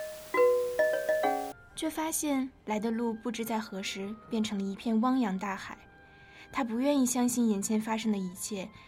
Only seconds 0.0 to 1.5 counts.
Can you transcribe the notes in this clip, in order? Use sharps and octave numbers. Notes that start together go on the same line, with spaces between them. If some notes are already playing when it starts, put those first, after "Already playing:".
Already playing: D#5
F#4 B4
D#5
C#5
D#5
C#4 G#4 C#5 F#5